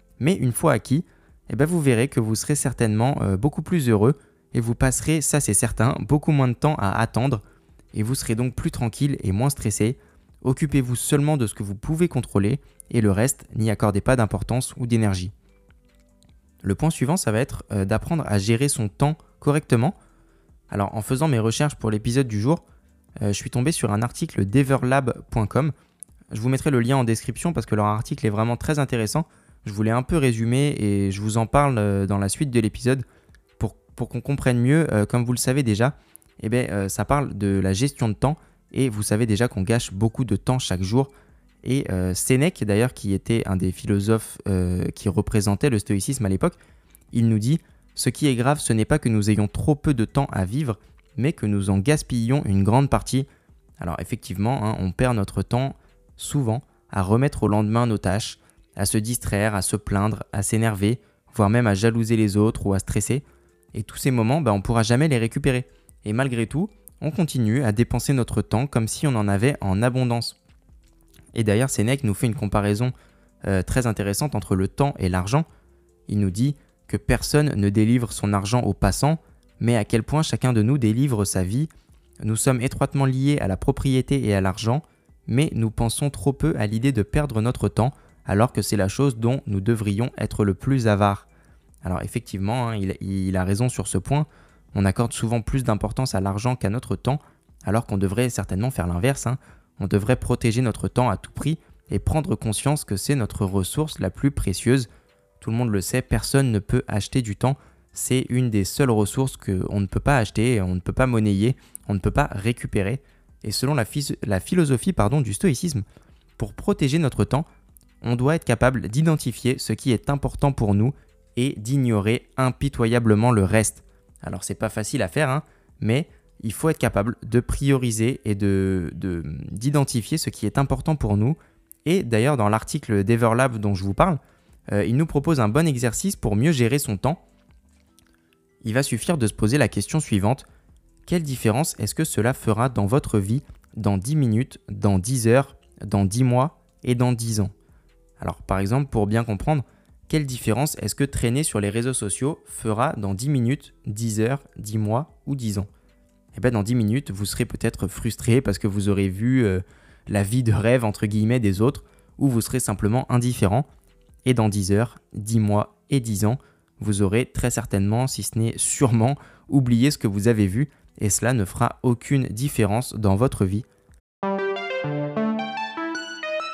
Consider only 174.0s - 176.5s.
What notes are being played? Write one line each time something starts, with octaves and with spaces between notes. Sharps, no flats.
G3
G4
F5
C5
D3
A3
G5
A5
E4
F#6
D#5
E6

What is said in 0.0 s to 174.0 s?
mais une fois acquis, eh ben vous verrez que vous serez certainement euh, beaucoup plus heureux et vous passerez, ça c'est certain, beaucoup moins de temps à attendre et vous serez donc plus tranquille et moins stressé. Occupez-vous seulement de ce que vous pouvez contrôler et le reste, n'y accordez pas d'importance ou d'énergie. Le point suivant, ça va être euh, d'apprendre à gérer son temps correctement. Alors en faisant mes recherches pour l'épisode du jour, euh, je suis tombé sur un article d'everlab.com. Je vous mettrai le lien en description parce que leur article est vraiment très intéressant. Je voulais un peu résumer et je vous en parle euh, dans la suite de l'épisode pour, pour qu'on comprenne mieux. comme vous le savez déjà, eh bien, ça parle de la gestion de temps et vous savez déjà qu'on gâche beaucoup de temps chaque jour. Et Sénèque, d'ailleurs, qui était un des philosophes qui représentait le stoïcisme à l'époque, il nous dit Ce qui est grave, ce n'est pas que nous ayons trop peu de temps à vivre, mais que nous en gaspillons une grande partie. Alors effectivement, hein, on perd notre temps souvent à remettre au lendemain nos tâches, à se distraire, à se plaindre, à s'énerver, voire même à jalouser les autres ou à stresser. Et tous ces moments, bah, on ne pourra jamais les récupérer. Et malgré tout, on continue à dépenser notre temps comme si on en avait en abondance. Et d'ailleurs, Sénèque nous fait une comparaison euh, très intéressante entre le temps et l'argent. Il nous dit que personne ne délivre son argent aux passants, mais à quel point chacun de nous délivre sa vie. Nous sommes étroitement liés à la propriété et à l'argent, mais nous pensons trop peu à l'idée de perdre notre temps, alors que c'est la chose dont nous devrions être le plus avare. Alors effectivement, hein, il, a raison sur ce point, on accorde souvent plus d'importance à l'argent qu'à notre temps, alors qu'on devrait certainement faire l'inverse. Hein. On devrait protéger notre temps à tout prix et prendre conscience que c'est notre ressource la plus précieuse. Tout le monde le sait, personne ne peut acheter du temps. C'est une des seules ressources qu'on ne peut pas acheter, on ne peut pas monnayer, on ne peut pas récupérer. Et selon la, philosophie du stoïcisme, pour protéger notre temps, on doit être capable d'identifier ce qui est important pour nous et d'ignorer impitoyablement le reste. Alors c'est pas facile à faire, hein, mais il faut être capable de prioriser et de, d'identifier ce qui est important pour nous. Et d'ailleurs, dans l'article d'Everlab dont je vous parle, euh, il nous propose un bon exercice pour mieux gérer son temps. Il va suffire de se poser la question suivante. Quelle différence est-ce que cela fera dans votre vie dans 10 minutes, dans 10 heures, dans 10 mois et dans 10 ans? Alors par exemple, pour bien comprendre, quelle différence est-ce que traîner sur les réseaux sociaux fera dans 10 minutes, 10 heures, 10 mois ou 10 ans? Et ben dans 10 minutes, vous serez peut-être frustré parce que vous aurez vu euh, la vie de rêve entre guillemets des autres, ou vous serez simplement indifférent. Et dans 10 heures, 10 mois et 10 ans, vous aurez très certainement, si ce n'est sûrement, oublié ce que vous avez vu, et cela ne fera aucune différence dans votre vie.